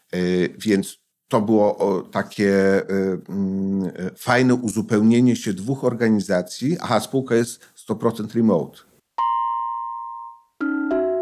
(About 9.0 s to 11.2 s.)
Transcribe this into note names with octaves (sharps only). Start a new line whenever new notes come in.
A#5 C6
C#4 D#4 F6
F#4 E5